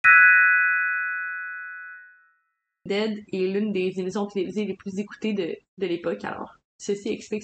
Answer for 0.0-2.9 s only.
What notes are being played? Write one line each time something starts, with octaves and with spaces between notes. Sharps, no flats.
E6 F#6 G#6 A#6 B6 D#7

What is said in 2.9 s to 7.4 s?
Dead est l'une des émissions télévisées les plus écoutées de, de l'époque, alors ceci explique